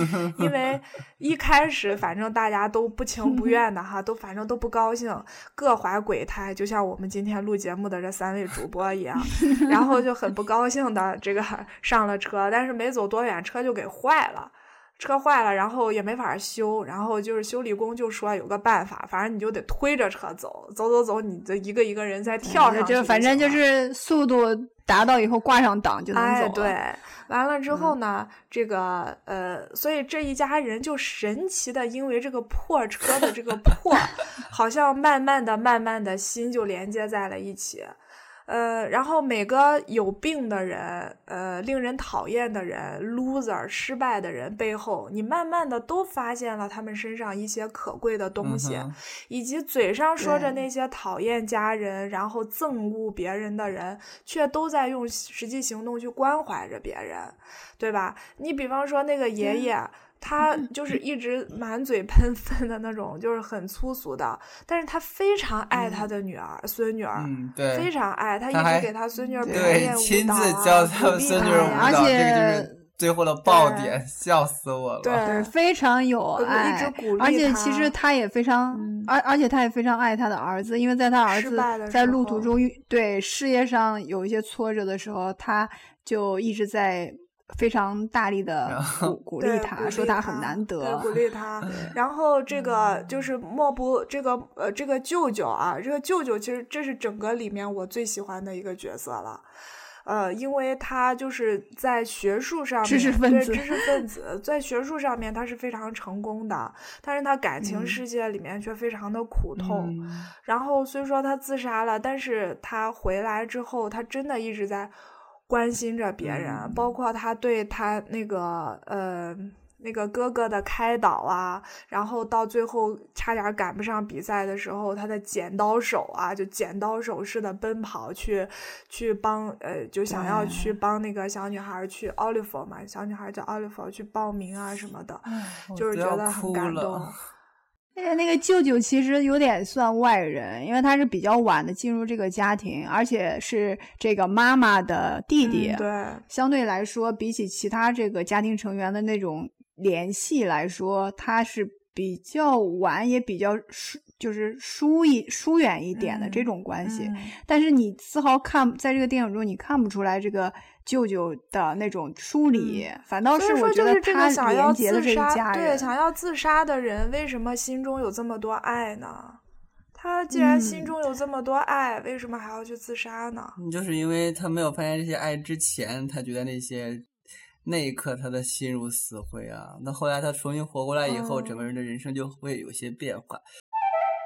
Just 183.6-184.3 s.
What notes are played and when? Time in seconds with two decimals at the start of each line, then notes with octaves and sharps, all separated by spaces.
183.73 A5
183.82 G5
183.93 E5
184.02 G5